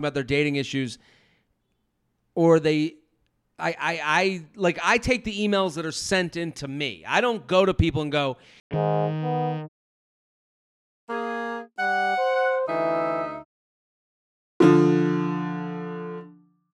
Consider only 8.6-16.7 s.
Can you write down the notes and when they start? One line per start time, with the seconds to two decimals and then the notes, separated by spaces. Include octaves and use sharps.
8.73 G#2 D#3
9.23 B3
11.10 A#3 G#4
11.79 G3 F#5
12.18 C5
12.68 D2 E3 D#4 E5
14.60 D3 F3